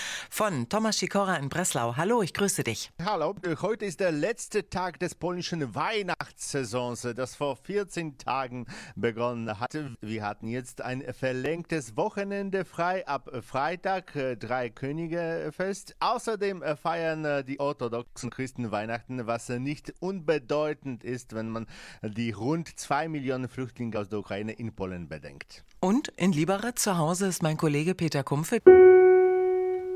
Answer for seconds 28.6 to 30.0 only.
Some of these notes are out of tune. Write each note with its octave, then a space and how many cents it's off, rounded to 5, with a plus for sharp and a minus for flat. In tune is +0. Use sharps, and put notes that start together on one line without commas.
F#4 +0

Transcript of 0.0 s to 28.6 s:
Von Thomas Sikora in Breslau. Hallo, ich grüße dich. Hallo, heute ist der letzte Tag des polnischen Weihnachtssaisons, das vor 14 Tagen begonnen hatte. Wir hatten jetzt ein verlängtes Wochenende frei ab Freitag, äh, drei Könige fest. Außerdem feiern äh, die orthodoxen Christen Weihnachten, was nicht unbedeutend ist, wenn man die rund zwei Millionen Flüchtlinge aus der Ukraine in Polen bedenkt. Und in Liberec zu Hause ist mein Kollege Peter Kumpfe.